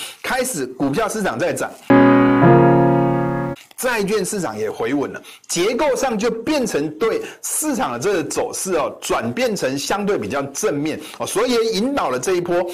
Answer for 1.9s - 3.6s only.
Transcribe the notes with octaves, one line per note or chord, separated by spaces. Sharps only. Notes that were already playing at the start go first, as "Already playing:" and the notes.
Already playing: B2 G#3 B3 C#4
C#3 F3 A#3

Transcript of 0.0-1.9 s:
开始股票市场在涨。